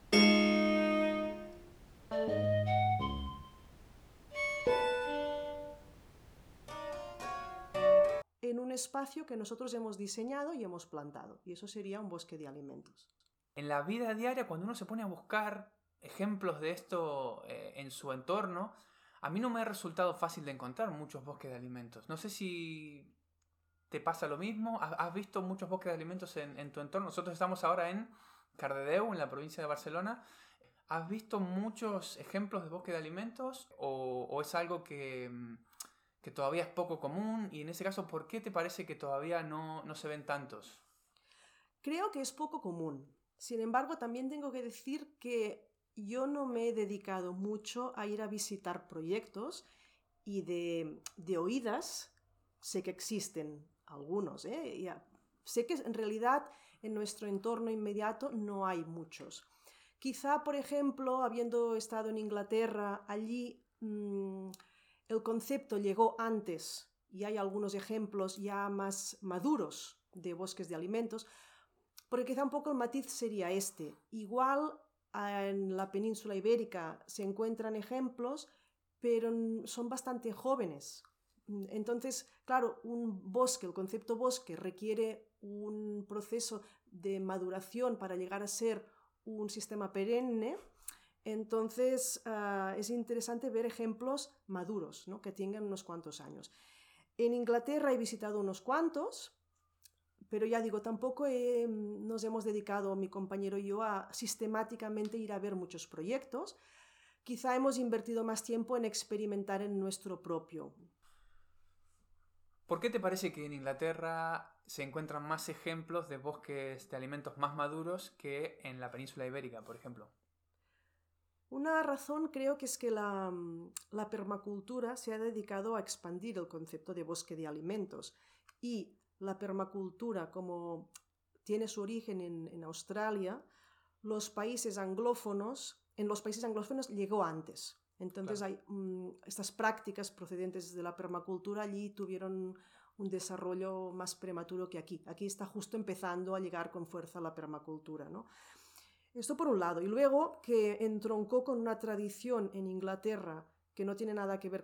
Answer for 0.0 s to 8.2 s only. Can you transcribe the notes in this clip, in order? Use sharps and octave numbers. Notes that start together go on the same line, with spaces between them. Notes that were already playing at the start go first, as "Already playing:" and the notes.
G#3 D#4 F4 A5 C#6
A3 D5
G#2 D#5
F#5
C#2 C6
D5 C#6
B4 A5
D4
D4 D#4
F4
F4 F#4 B4 C#5
F#3 D4 F#4 D5
A2 A3